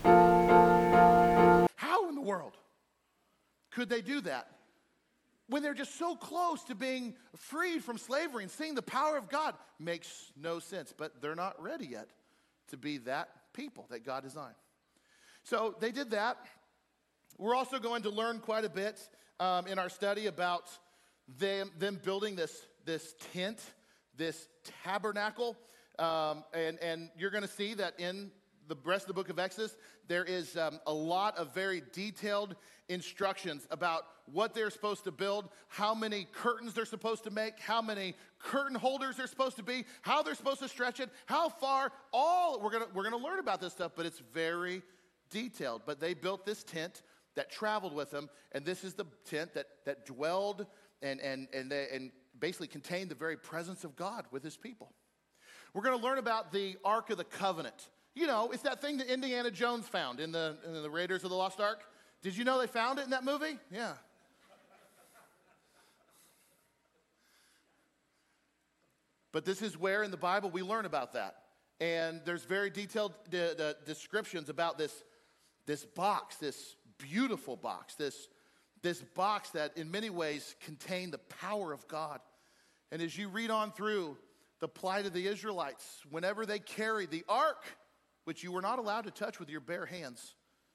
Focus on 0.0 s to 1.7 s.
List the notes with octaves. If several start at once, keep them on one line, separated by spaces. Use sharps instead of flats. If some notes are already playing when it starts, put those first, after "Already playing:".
F3 A#3 F4 A4
F3 A#3 F4 A4
F3 A#3 F4 A4
F3 A#3 F4 A4